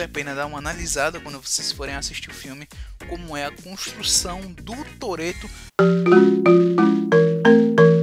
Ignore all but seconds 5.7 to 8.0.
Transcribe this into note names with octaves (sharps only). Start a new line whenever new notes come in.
F3 G4
F4
G#3 C#4 F#4
F3 F4
G#3 C#4 E4
E3 A#4
A3 C4 A#4
E3 A#4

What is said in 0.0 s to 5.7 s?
a pena dar uma analisada quando vocês forem assistir o filme, como é a construção do Toreto